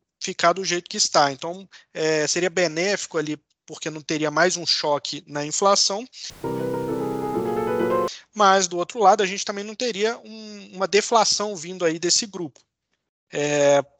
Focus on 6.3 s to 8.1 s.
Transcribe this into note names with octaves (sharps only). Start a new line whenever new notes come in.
C3 E3 G3 A#4
B4
A#4
C3 E3 G3 A4
G#4
G#4
A#2 F#3 A#3 A4
G#4
A4
B4
A#2 F#3 A#3 B4
C5